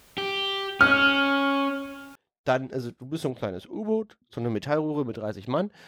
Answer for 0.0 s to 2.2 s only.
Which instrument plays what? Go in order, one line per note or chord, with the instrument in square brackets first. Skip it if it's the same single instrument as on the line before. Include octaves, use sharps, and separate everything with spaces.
[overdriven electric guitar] G4
[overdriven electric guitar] C#4 [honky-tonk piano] F6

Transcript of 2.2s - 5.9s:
Dann, also du bist so ein kleines U-Boot, so eine Metallröhre mit 30 Mann,